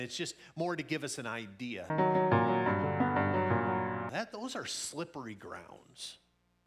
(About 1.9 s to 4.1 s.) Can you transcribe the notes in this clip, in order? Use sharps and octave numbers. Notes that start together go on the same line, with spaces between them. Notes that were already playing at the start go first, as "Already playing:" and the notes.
Already playing: D#3
F#3
F#3
A#2
F#3
G2
D3
B3
G2
F#3
A#2
F#3